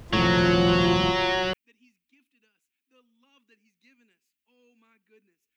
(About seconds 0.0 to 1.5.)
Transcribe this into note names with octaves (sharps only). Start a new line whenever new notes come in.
D#1 C2 A2 F3 F#3 F4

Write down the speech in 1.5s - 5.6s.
that He's gifted us, the love that He's given us. Oh my goodness.